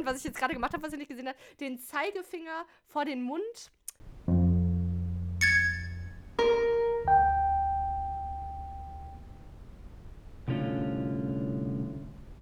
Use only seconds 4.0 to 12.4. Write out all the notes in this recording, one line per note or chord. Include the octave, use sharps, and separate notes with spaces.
F2
G#6 A6 C#7
A#4
D2 G5
C2 A2 D3 C#4 F4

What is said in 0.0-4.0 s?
was ich jetzt gerade gemacht habe, was ihr nicht gesehen habt, den Zeigefinger vor den Mund